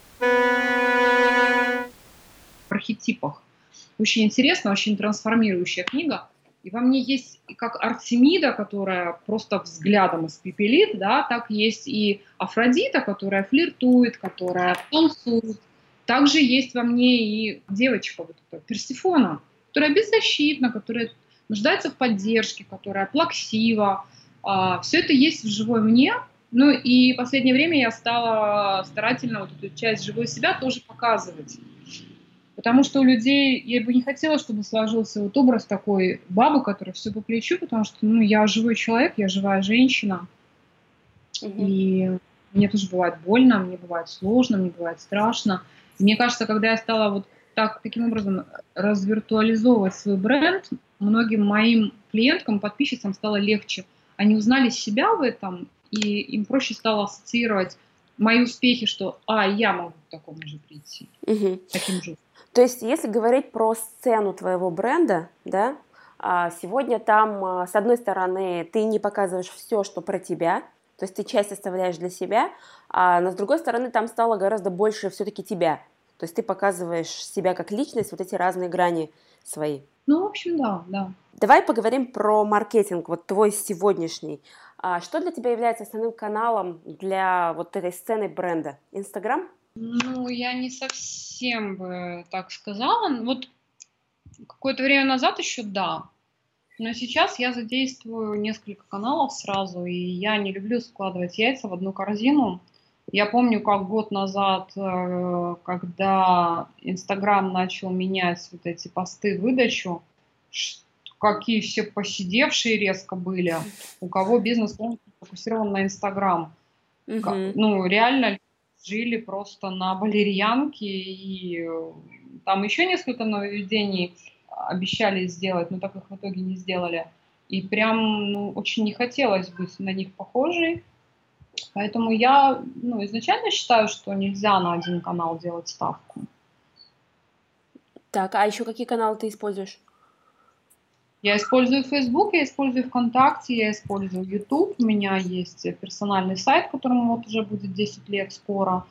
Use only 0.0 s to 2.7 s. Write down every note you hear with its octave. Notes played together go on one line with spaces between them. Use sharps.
B3 C4 B4